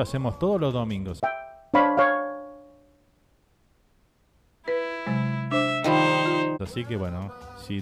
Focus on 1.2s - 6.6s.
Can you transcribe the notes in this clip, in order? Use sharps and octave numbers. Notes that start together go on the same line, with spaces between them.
E5 G5
D4 C5 C#5 F5 B5
C#5 F5
E4 B4
C3 F#3 G#3
D4 C5 E5 D6
D#3 F3 G3 D#4 C5 D#5 B5
F4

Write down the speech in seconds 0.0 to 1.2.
hacemos todos los domingos,